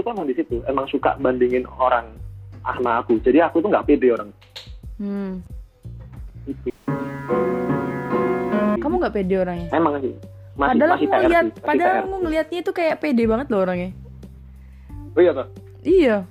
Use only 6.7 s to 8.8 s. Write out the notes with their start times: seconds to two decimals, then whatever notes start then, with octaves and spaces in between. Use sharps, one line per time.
6.88 C#3
7.28 F#3 B3 F4
7.69 C#3
8.10 F#3 B3 F4
8.52 G#3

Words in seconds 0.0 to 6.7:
tuh emang di situ emang suka bandingin orang sama aku jadi aku tuh nggak pede orang Hmm. itu